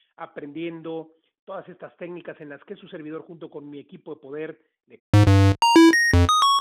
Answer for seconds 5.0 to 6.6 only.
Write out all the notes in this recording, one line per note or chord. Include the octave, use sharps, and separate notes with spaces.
G#2
G2
A#5
E4
A#6
F2
D#6
C#6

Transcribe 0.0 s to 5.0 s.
aprendiendo todas estas técnicas en las que su servidor junto con mi equipo de poder le